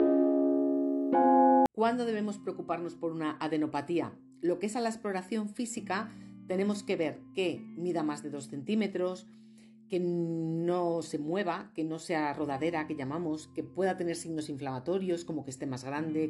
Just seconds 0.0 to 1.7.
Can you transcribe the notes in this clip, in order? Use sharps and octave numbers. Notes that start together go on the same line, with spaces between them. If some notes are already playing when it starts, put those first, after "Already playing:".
Already playing: C#4 F4 G#4 D#5
C4 F4 C5 F5 G#5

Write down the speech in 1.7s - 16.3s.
¿cuándo debemos preocuparnos por una adenopatía? Lo que es a la exploración física, tenemos que ver que mida más de 2 centímetros, que no se mueva, que no sea rodadera, que llamamos, que pueda tener signos inflamatorios, como que esté más grande,